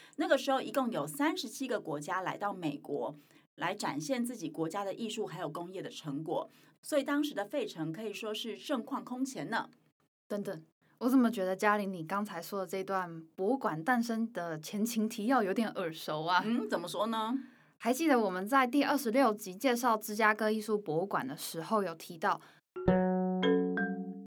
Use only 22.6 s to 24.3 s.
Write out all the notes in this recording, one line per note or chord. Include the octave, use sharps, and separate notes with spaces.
F#4
F#3 B4
C#4 A4 B4
G3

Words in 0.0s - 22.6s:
那个时候，一共有三十七个国家来到美国。来展现自己国家的艺术还有工业的成果，所以当时的费城可以说是盛况空前呢。等等，我怎么觉得嘉玲你刚才说的这段博物馆诞生的前情提要有点耳熟啊？嗯，怎么说呢？还记得我们在第二十六集介绍芝加哥艺术博物馆的时候有提到，